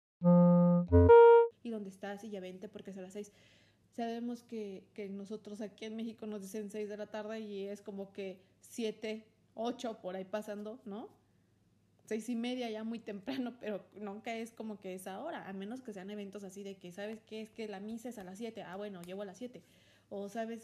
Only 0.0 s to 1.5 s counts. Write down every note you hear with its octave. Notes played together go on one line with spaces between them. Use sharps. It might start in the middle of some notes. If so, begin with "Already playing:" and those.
F3
F2
A#4